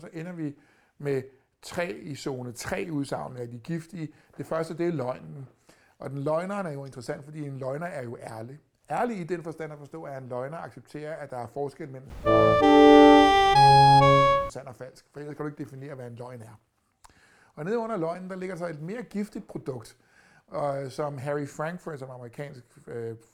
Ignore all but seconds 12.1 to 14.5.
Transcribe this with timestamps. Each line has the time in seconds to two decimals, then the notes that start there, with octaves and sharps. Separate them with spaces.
12.26 A2 E3 D5
12.62 D4 G4 A4
13.55 C#3 G#5
14.01 C#5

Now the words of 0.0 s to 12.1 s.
så ender vi med tre i zone tre udsagn af de giftige. Det første, det er løgnen. Og den løgneren er jo interessant, fordi en løgner er jo ærlig. Ærlig i den forstand at forstå, at en løgner accepterer, at der er forskel mellem